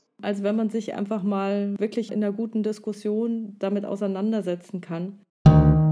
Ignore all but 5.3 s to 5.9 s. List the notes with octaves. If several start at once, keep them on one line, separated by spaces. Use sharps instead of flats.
D2 D#3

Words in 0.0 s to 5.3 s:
Als wenn man sich einfach mal wirklich in einer guten Diskussion damit auseinandersetzen kann.